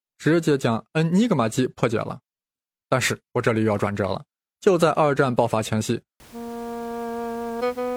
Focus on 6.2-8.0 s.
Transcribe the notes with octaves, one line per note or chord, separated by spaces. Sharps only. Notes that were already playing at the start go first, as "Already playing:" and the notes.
A#3
B3
B3